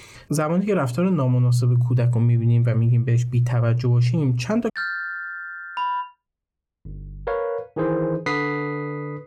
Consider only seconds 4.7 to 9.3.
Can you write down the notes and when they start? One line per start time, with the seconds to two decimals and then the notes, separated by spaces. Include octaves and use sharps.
4.76 F6 G6 A6
5.77 B5
6.85 G1
7.27 A#4 B4 C#5 F5
7.76 D#3 E3 G#4 C5
8.26 D3 B4 D#6 B6 C7